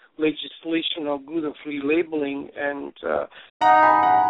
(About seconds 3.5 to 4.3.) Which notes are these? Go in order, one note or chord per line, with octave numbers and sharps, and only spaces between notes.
D#4 F#5 A#5
G#5 B5
F#5 A#5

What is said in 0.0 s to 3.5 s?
legislation of gluten-free labeling, and uh,